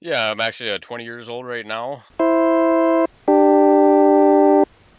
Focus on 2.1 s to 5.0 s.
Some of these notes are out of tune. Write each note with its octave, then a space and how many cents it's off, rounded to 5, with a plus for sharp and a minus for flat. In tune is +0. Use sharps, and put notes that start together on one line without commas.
E4 +0 C5 +0
D4 +20 G4 +0